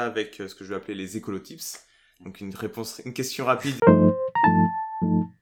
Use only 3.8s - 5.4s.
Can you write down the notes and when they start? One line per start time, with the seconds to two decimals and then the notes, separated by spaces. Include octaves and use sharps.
3.82 A#4
3.87 G2 F3 A3 D#4 C5
4.35 A#5
4.43 G2 F3 A3 D#4 A5
5.01 G2 F3 A3 D#4